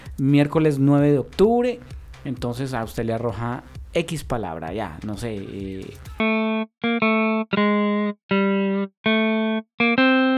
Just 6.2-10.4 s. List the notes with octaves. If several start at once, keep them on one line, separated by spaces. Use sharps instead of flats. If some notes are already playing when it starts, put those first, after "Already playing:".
Already playing: A3
A#3
A3
G3
G#3
G3
A3
A#3
C4